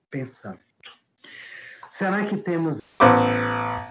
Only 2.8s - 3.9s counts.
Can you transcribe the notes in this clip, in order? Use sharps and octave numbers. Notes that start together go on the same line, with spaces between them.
A1 B3 C5 E5 D6